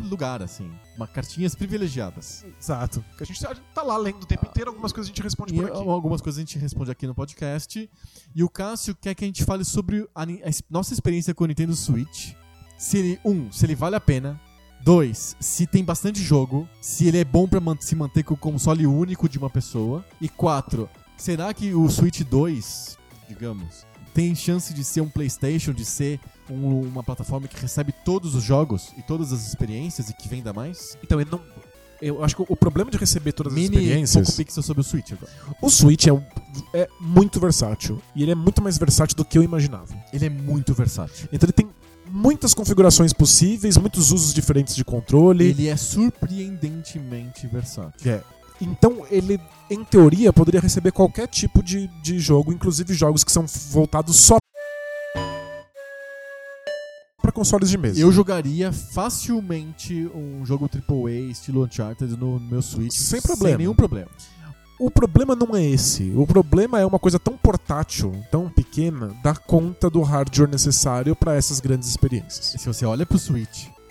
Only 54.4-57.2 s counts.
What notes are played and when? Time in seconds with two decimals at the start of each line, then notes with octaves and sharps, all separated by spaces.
54.55 D5
55.15 G#1 F#2 B5
55.75 C#5
56.67 D5